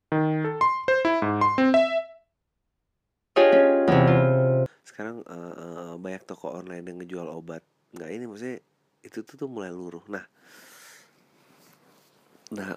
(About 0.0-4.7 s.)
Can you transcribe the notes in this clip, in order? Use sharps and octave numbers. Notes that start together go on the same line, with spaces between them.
D#3
A4
C6
C5
E4
G#2
C6
C4
E5
D4 F4 G4 G#4 C#5 D#5
C#4
E2 C3
F4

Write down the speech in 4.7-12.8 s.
Sekarang uh, uh, banyak toko online yang ngejual obat. Nggak ini maksudnya itu tuh tuh mulai luruh nah nah